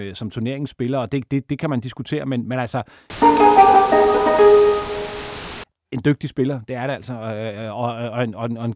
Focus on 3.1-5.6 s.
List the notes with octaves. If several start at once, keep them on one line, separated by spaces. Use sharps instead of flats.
D4 A#4 A#5
G#4 G#5
B4
G4 G5
B4
G4 G5
D#4 G#4 D#5
B4
D#4 D#5
G#4